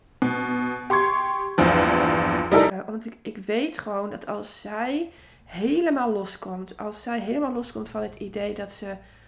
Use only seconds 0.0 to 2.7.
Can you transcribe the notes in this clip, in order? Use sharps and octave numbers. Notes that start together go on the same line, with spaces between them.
B2
G4 C6 C#6 G#6
A#1 E2 G2 F3
G3 D#4 E4 A4 A#4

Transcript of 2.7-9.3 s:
want ik, ik weet gewoon dat als zij helemaal loskomt, als zij helemaal loskomt van het idee dat ze